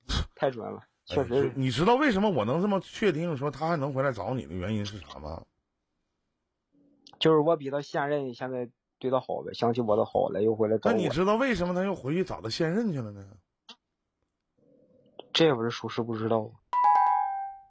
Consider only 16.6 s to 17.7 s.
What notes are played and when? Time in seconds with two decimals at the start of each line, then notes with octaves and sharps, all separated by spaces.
16.73 B5
16.84 G#5
16.95 G5
17.07 G5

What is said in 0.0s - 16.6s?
太准了，确实哎。你知道为什么我能这么确定说他还能回来找你的原因是啥吗？就是我比他现任现在对他好呗，想起我的好了，又回来找我。那你知道为什么他又回去找他现任去了呢？这我是属实不知道。